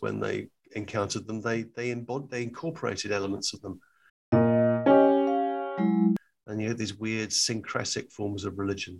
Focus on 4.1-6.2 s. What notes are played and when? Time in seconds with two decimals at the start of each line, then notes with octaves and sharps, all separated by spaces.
4.32 A#2 D#5
4.86 C#4 G4
5.27 F5
5.78 F#3 G#3 E4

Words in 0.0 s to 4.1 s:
When they encountered them they they embodied they incorporated elements of them.